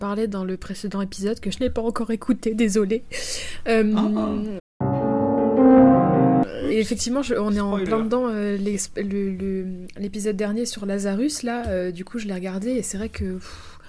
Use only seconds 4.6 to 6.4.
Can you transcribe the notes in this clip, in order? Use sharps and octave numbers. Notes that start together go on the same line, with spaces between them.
C2 C#4
A3
A#2
A3
A#3 C4
C#2
D#3 F#3
C3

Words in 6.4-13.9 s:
Et effectivement, je- on est en plein dedans euh, l'épisode dernier sur Lazarus, là, du coup je l'ai regardé et c'est vrai que